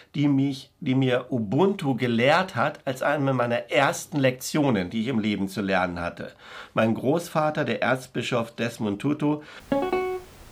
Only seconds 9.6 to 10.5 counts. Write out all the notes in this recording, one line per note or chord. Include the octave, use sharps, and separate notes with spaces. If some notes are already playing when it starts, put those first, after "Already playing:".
C#4
F#4
F#4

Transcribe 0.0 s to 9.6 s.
die mich, die mir Ubuntu gelehrt hat, als eine meiner ersten Lektionen, die ich im Leben zu lernen hatte. Mein Großvater, der Erzbischof Desmond Tutu,